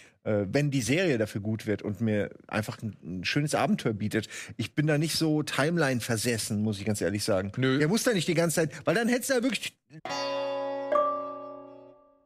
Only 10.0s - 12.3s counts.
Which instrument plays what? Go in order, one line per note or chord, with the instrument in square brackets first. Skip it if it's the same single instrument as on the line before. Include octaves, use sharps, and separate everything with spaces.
[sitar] B2 C#4 [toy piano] F#5
[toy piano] D5 D6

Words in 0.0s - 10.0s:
Äh, wenn die Serie dafür gut wird und mir einfach ein, ein schönes Abenteuer bietet. Ich bin da nicht so Timeline versessen, muss ich ganz ehrlich sagen. Nö. Der muss da nicht die ganze Zeit, weil dann hättest du ja wirklich